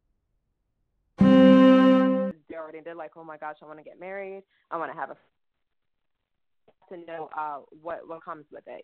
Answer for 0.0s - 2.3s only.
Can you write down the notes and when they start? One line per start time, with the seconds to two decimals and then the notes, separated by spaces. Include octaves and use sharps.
1.21 G3 C4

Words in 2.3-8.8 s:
is already they're like, oh my gosh, I want to get married, I want to have a to know uh, what what comes with it.